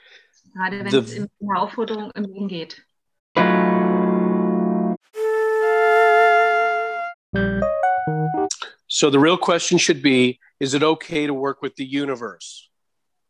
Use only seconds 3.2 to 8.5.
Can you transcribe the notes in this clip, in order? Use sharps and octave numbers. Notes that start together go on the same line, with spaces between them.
F#3 A3 D#4 F4 B4
A4
F5
A#1 G3 G6
C#5 D#5
F#5
D#3
D#4 G4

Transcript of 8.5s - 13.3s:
so the real question should be is it okay to work with the universe